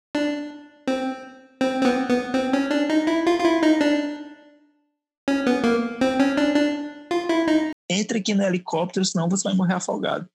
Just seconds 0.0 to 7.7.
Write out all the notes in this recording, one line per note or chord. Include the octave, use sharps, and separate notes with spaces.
D4
C4
C4
C4
B3
B3
C4
C#4
D4
D#4
E4
F4
F4
E4
D#4
D4
C#4
B3
A#3
C4
C#4
D4
D4
F4
E4
D#4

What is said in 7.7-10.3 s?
entre aqui no helicóptero, senão você vai morrer afogado.